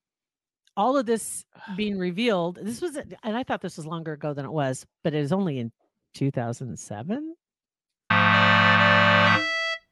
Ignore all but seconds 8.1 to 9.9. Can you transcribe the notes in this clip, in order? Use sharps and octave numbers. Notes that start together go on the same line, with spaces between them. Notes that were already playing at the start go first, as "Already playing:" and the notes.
Already playing: G#2 F3 A3
D5
D5
E5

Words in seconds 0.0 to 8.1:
All of this being revealed. This was, and I thought this was longer ago than it was, but it is only in 2007.